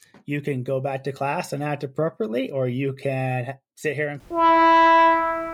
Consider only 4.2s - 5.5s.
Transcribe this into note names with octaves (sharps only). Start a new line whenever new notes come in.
E4